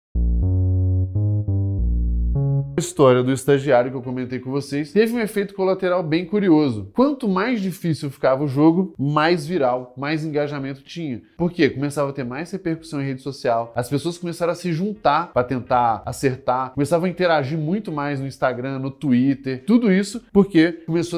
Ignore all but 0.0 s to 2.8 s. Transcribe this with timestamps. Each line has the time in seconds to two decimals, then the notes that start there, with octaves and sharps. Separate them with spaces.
0.15 A#1
0.42 F#2
1.15 G#2
1.48 G2
1.78 A#1
2.35 C#3